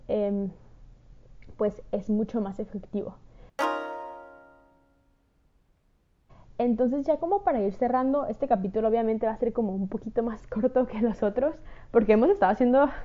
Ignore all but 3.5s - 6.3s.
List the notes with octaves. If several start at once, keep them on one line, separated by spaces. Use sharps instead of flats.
C#4 D#4 F4 A#4